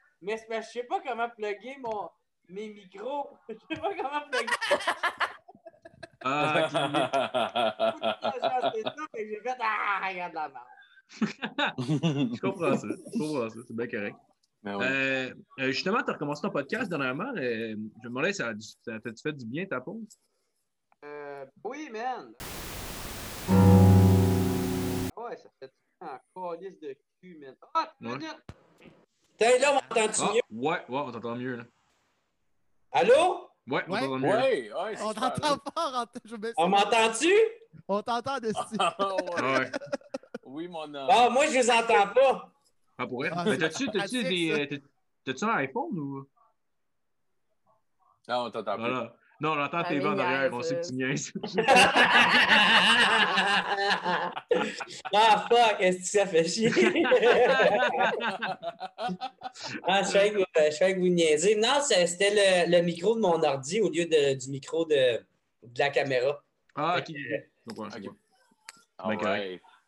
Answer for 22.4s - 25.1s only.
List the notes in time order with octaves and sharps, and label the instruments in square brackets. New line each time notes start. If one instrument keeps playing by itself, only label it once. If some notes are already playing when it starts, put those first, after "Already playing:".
[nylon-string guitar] G2 C3 E3 F#3